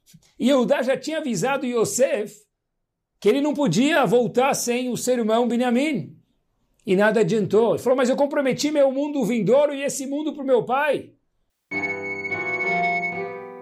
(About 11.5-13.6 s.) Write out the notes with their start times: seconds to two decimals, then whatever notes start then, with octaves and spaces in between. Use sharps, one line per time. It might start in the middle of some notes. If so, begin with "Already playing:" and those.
11.71 G2 E3 B3 C#7
12.30 A#2 E3 F#4
12.63 F3 G3 A#3
13.12 B3 G4